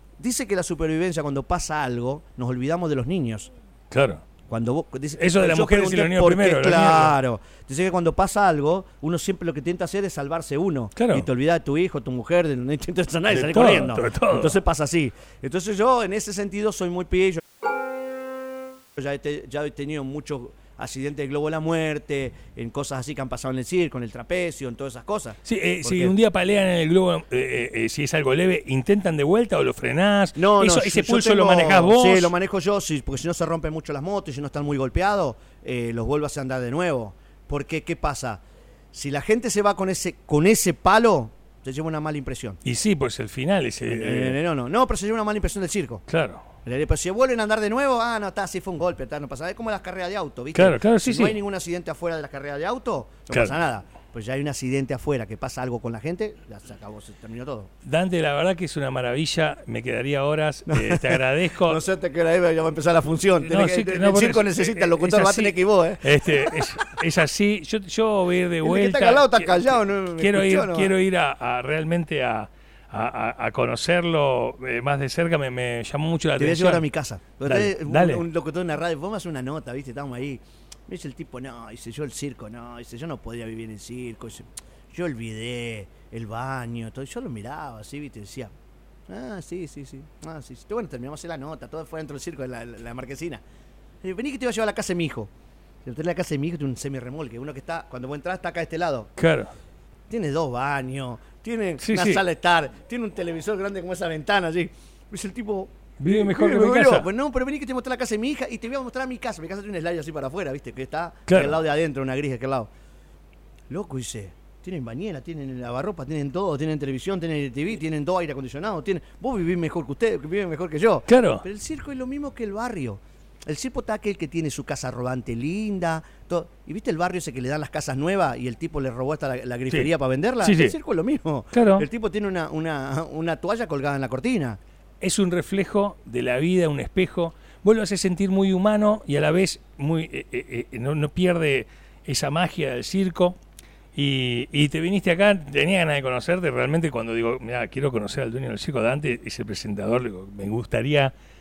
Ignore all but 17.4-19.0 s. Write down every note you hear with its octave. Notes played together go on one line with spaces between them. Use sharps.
C4 G#4 B4 G#5